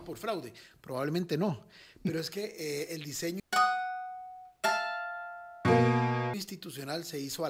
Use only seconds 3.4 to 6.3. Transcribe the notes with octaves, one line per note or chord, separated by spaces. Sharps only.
F#5 D#6
E5 F5 A5
B2 A#3